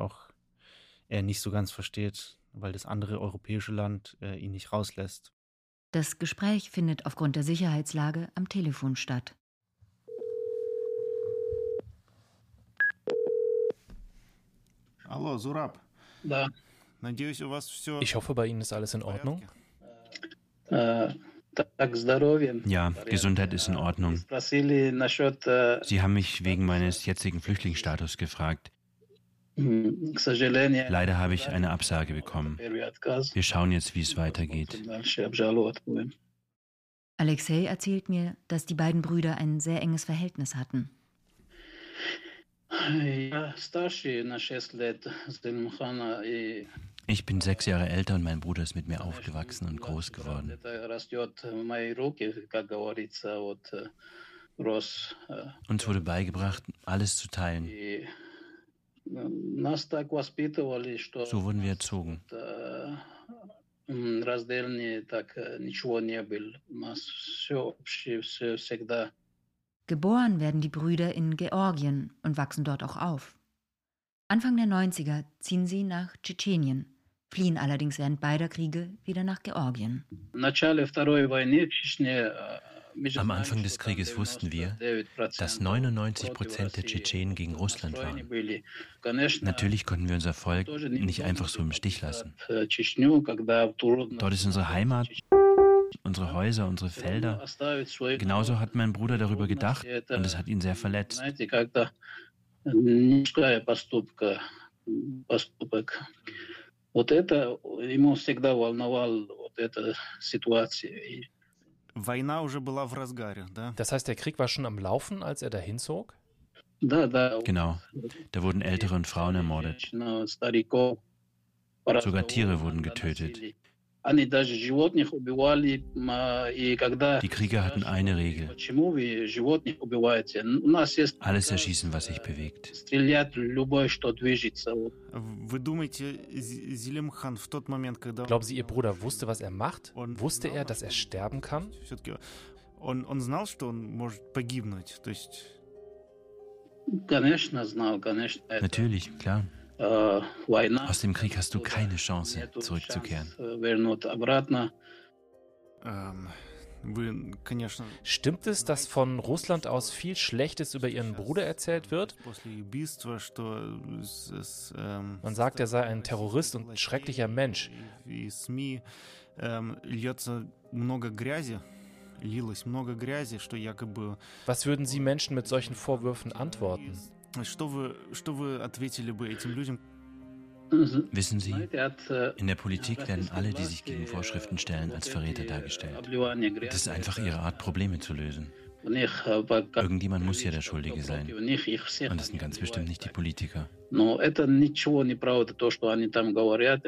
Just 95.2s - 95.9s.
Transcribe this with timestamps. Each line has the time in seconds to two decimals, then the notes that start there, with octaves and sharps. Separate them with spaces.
95.32 G4
95.58 G4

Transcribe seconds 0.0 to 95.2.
auch er nicht so ganz versteht, weil das andere europäische Land äh, ihn nicht rauslässt. Das Gespräch findet aufgrund der Sicherheitslage am Telefon statt. Hallo, Surab. Da. Ich hoffe, bei Ihnen ist alles in Ordnung. Ja, Gesundheit ist in Ordnung. Sie haben mich wegen meines jetzigen Flüchtlingsstatus gefragt. Leider habe ich eine Absage bekommen. Wir schauen jetzt, wie es weitergeht. Alexei erzählt mir, dass die beiden Brüder ein sehr enges Verhältnis hatten. Ich bin sechs Jahre älter und mein Bruder ist mit mir aufgewachsen und groß geworden. Uns wurde beigebracht, alles zu teilen. So wurden wir erzogen. Geboren werden die Brüder in Georgien und wachsen dort auch auf. Anfang der 90er ziehen sie nach Tschetschenien, fliehen allerdings während beider Kriege wieder nach Georgien. Am Anfang des Krieges wussten wir, dass 99 Prozent der Tschetschenen gegen Russland waren. Natürlich konnten wir unser Volk nicht einfach so im Stich lassen. Dort ist unsere Heimat,